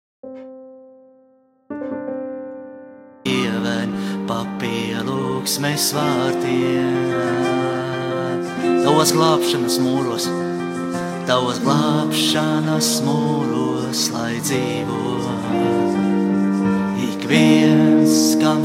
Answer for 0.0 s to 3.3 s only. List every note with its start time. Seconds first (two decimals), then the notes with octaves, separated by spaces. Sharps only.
0.23 C4
1.70 D4
1.81 C4
1.91 D4
2.08 C4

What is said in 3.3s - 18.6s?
ievēn papielūksmes vārtiem. Tavas glābšanas mūros, tavas glābšanas mūros, lai dzīvo. Ik viens, kam